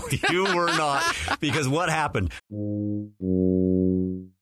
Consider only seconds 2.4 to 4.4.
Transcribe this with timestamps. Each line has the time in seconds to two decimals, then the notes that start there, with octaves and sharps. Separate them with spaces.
2.51 G#2
3.21 F#2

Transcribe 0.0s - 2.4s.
you were not. Because what happened?